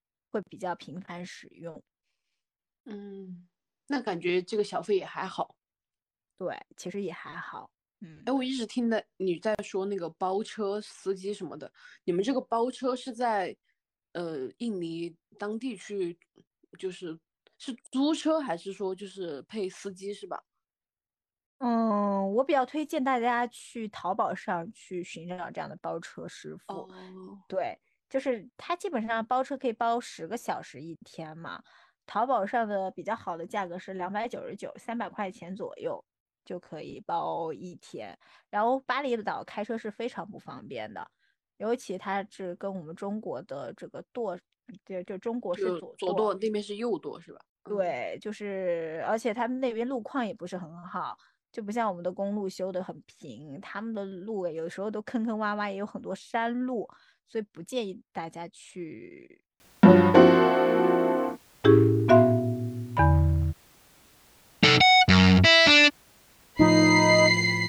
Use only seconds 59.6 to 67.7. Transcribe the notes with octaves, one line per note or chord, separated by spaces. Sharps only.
G2 F3 F#3
F3 A#3 C4 D4 E4 F#4
A2 C#4 E4 G4 G#4
A#2 B3 F#4 E5 F5 C6
E2 D3 B5
D#4 A4
F#5
F#2
E4
D4
A2 F3 D#4 B5 C7